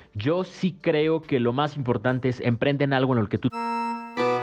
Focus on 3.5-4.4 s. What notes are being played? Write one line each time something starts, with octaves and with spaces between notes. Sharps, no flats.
A#3 E6
B2 B3 A5 B5 D6